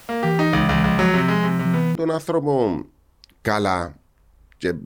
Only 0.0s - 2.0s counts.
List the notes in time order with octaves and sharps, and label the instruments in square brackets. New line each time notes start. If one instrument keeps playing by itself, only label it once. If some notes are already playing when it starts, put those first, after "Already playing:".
[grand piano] A#3
[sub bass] E3 [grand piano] G4
[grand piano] D#4
C#2
[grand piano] C#2 [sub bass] E3
[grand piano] C#2 [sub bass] F3
[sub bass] F3 [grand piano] F#3
[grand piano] C3
G#3
C3
C3
[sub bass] F3
[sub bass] E3 [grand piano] B3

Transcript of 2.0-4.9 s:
τον άνθρωπο καλά και